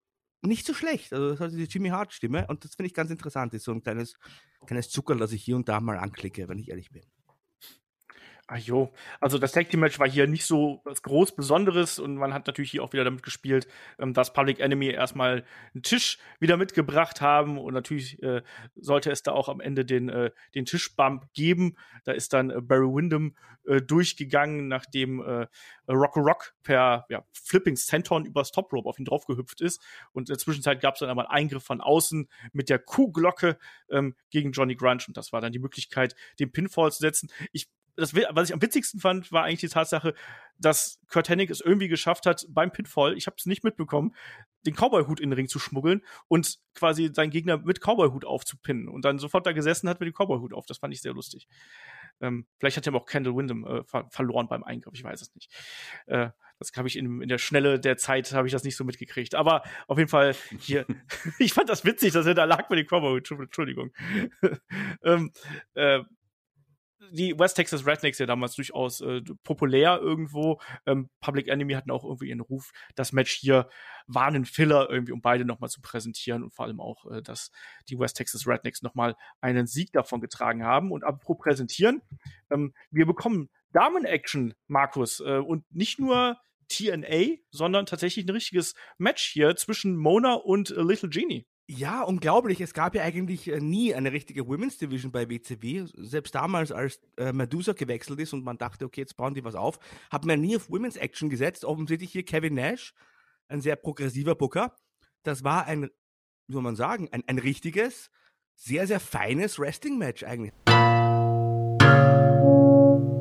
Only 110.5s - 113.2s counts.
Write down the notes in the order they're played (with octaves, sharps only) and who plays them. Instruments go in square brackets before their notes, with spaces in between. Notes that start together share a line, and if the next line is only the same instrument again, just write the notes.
[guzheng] A#2 A5 B5
A#2 C#3 F4
[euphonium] C#4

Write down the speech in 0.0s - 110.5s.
nicht so schlecht. Also das hat diese Jimmy Hart Stimme und das finde ich ganz interessant. Das ist so ein kleines, kleines Zucker, das ich hier und da mal anklicke, wenn ich ehrlich bin. Ah jo, also das Tag Team Match war hier nicht so was groß Besonderes und man hat natürlich hier auch wieder damit gespielt, ähm, dass Public Enemy erstmal einen Tisch wieder mitgebracht haben und natürlich äh, sollte es da auch am Ende den äh, den Tischbump geben. Da ist dann äh, Barry Windham äh, durchgegangen, nachdem äh, Rock Rock per ja, Flipping Senton übers Top Rope auf ihn draufgehüpft ist und in der Zwischenzeit gab es dann einmal einen Eingriff von außen mit der Kuhglocke ähm, gegen Johnny Grunge und das war dann die Möglichkeit, den Pinfall zu setzen. Ich das, was ich am witzigsten fand, war eigentlich die Tatsache, dass Kurt Hennig es irgendwie geschafft hat, beim Pitfall, ich habe es nicht mitbekommen, den Cowboy-Hut in den Ring zu schmuggeln und quasi seinen Gegner mit Cowboy-Hut aufzupinnen und dann sofort da gesessen hat mit dem Cowboy-Hut auf. Das fand ich sehr lustig. Ähm, vielleicht hat er auch Kendall Windham äh, ver verloren beim Eingriff, ich weiß es nicht. Äh, das habe ich in, in der Schnelle der Zeit habe ich das nicht so mitgekriegt. Aber auf jeden Fall hier, ich fand das witzig, dass er da lag mit dem Cowboy-Hut. Entschuldigung. ähm, äh, die West Texas Rednecks ja damals durchaus äh, populär irgendwo. Ähm, Public Enemy hatten auch irgendwie ihren Ruf. Das Match hier war ein Filler irgendwie, um beide nochmal zu präsentieren und vor allem auch, äh, dass die West Texas Rednecks nochmal einen Sieg davon getragen haben. Und apropos präsentieren, ähm, wir bekommen Damen-Action, Markus, äh, und nicht nur TNA, sondern tatsächlich ein richtiges Match hier zwischen Mona und äh, Little Genie. Ja, unglaublich. Es gab ja eigentlich äh, nie eine richtige Women's Division bei WCW. Selbst damals, als äh, Medusa gewechselt ist und man dachte, okay, jetzt bauen die was auf, hat man nie auf Women's Action gesetzt. Offensichtlich hier Kevin Nash, ein sehr progressiver Booker. Das war ein, wie soll man sagen, ein, ein richtiges, sehr, sehr feines Wrestling-Match eigentlich.